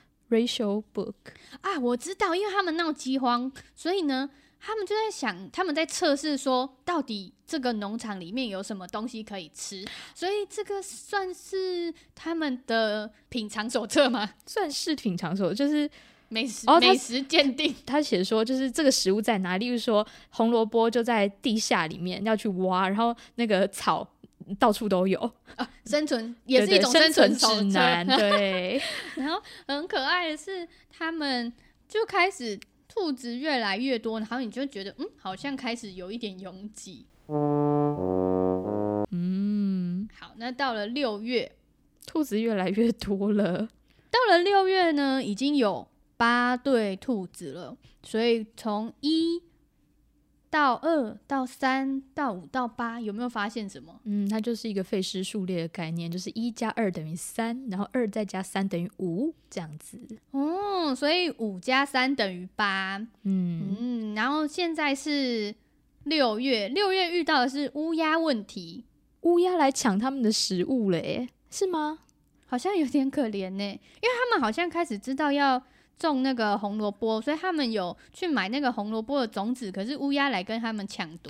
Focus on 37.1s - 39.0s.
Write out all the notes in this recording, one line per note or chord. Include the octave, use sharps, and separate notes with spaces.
D3
F#2
G#2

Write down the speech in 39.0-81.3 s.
嗯，好，那到了六月，兔子越来越多了。到了六月呢，已经有八对兔子了，所以从一。到二到三到五到八，有没有发现什么？嗯，它就是一个费氏数列的概念，就是一加二等于三，然后二再加三等于五，这样子。哦，所以五加三等于八。嗯嗯，然后现在是六月，六月遇到的是乌鸦问题，乌鸦来抢他们的食物了，耶，是吗？好像有点可怜呢，因为他们好像开始知道要。种那个红萝卜，所以他们有去买那个红萝卜的种子，可是乌鸦来跟他们抢夺。